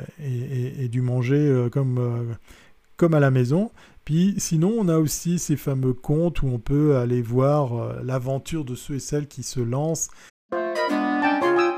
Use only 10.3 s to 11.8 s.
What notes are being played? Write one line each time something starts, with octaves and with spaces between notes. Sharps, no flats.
A3 F4 C5
A#4 D#5 B5
G#3 B3 D4
G3 C#4 D5 D#5 G5 A5
C#3 F4 C#5 C6
G5 G#5 D#6 E6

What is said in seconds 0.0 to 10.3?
et, du manger comme, comme à la maison. Puis sinon, on a aussi ces fameux contes où on peut aller voir l'aventure de ceux et celles qui se lancent